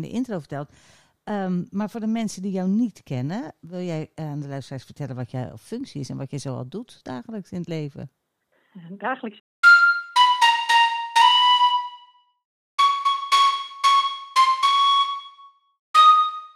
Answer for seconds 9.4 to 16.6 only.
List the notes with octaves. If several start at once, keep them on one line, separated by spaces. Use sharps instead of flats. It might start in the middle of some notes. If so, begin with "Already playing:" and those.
F6
B5
A#5
A#5
A#5
B5
C#6
C#6
C#6
C#6
C6
C#6
D#6